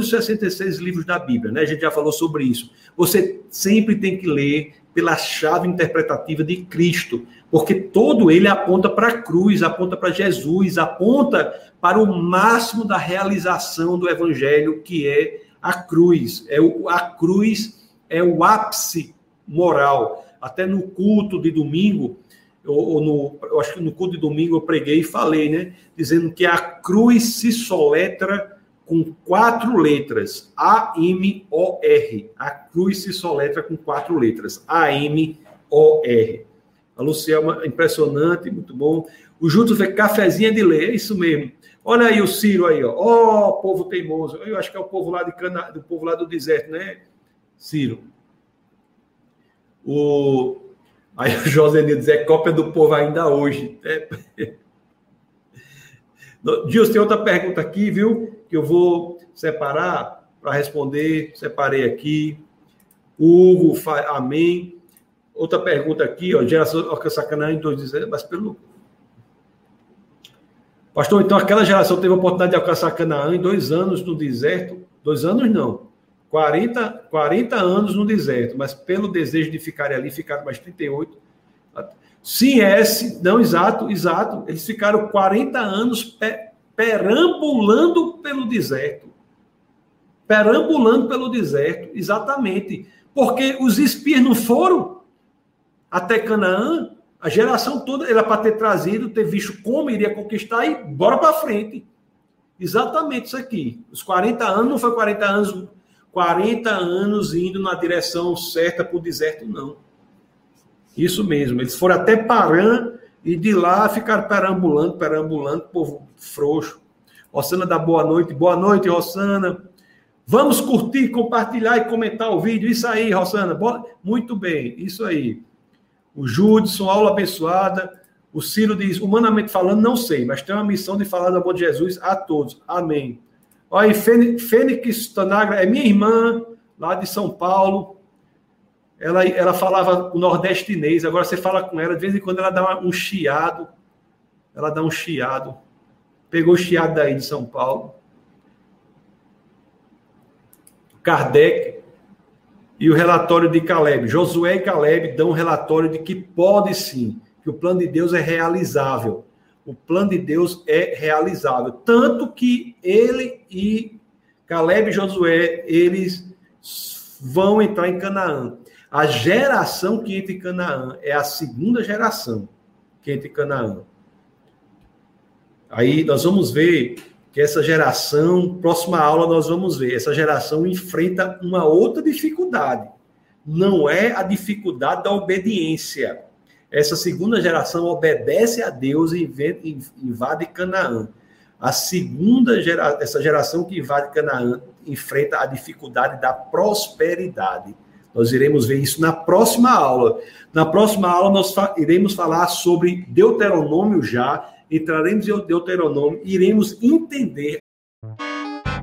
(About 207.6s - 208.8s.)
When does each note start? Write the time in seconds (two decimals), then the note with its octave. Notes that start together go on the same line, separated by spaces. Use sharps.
208.03 A2
208.19 B3 D4 D#4 C#5
208.44 G#4
208.65 F#1 E2 G#2 C4 D4 B4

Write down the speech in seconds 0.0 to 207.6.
os 66 livros da Bíblia, né? A gente já falou sobre isso. Você sempre tem que ler pela chave interpretativa de Cristo, porque todo ele aponta para a cruz, aponta para Jesus, aponta para o máximo da realização do evangelho, que é a cruz. É o, a cruz é o ápice moral. Até no culto de domingo, ou, no, eu acho que no culto de domingo eu preguei e falei, né? Dizendo que a cruz se soletra com quatro letras. A-M-O-R. A cruz se soletra com quatro letras. A-M-O-R. A Luciana, impressionante, muito bom. O Júlio fez cafezinha de ler, é isso mesmo. Olha aí o Ciro aí, ó. Ó, oh, povo teimoso. Eu acho que é o povo lá de Cana... do povo lá do deserto, né, Ciro? O Aí o José diz, é cópia do povo ainda hoje. É... Dias, tem outra pergunta aqui, viu? Que eu vou separar para responder. Separei aqui. Hugo, amém. Outra pergunta aqui, ó. Geração Sacanagem 2 mas pelo. Pastor, então aquela geração teve a oportunidade de alcançar Canaã em dois anos no deserto. Dois anos não. 40, 40 anos no deserto, mas pelo desejo de ficarem ali, ficaram mais 38. Sim, é, não, exato, exato. Eles ficaram 40 anos perambulando pelo deserto. Perambulando pelo deserto, exatamente. Porque os espias não foram até Canaã, a geração toda era para ter trazido, ter visto como iria conquistar e bora para frente. Exatamente isso aqui. Os 40 anos não foi 40 anos 40 anos indo na direção certa para o deserto, não. Isso mesmo. Eles foram até Paran e de lá ficaram perambulando, perambulando, povo frouxo. Rossana dá boa noite. Boa noite, Rossana. Vamos curtir, compartilhar e comentar o vídeo. Isso aí, Rossana. Muito bem, isso aí. O Judson, aula abençoada. O Ciro diz, humanamente falando, não sei, mas tem uma missão de falar do amor de Jesus a todos. Amém. Olha aí, Fênix Tanagra é minha irmã, lá de São Paulo. Ela, ela falava o nordestinês, agora você fala com ela, de vez em quando ela dá um chiado. Ela dá um chiado. Pegou o chiado daí de São Paulo. Kardec e o relatório de Caleb. Josué e Caleb dão um relatório de que pode sim, que o plano de Deus é realizável. O plano de Deus é realizável. Tanto que ele e Caleb e Josué, eles vão entrar em Canaã. A geração que entra em Canaã é a segunda geração que entra em Canaã. Aí nós vamos ver que essa geração, próxima aula nós vamos ver, essa geração enfrenta uma outra dificuldade. Não é a dificuldade da obediência essa segunda geração obedece a Deus e invade Canaã. A segunda geração, essa geração que invade Canaã enfrenta a dificuldade da prosperidade. Nós iremos ver isso na próxima aula. Na próxima aula nós iremos falar sobre Deuteronômio já, entraremos em Deuteronômio, iremos entender